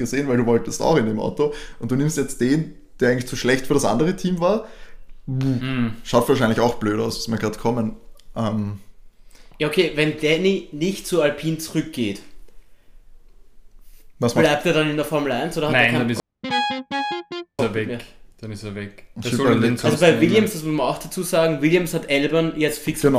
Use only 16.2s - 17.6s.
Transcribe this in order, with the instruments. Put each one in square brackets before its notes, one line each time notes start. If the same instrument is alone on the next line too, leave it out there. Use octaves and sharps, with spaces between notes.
[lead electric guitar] C4
[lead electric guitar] B3 [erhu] G#5
[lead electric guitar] C4
[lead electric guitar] C#4 [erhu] G#5
[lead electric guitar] F4
F4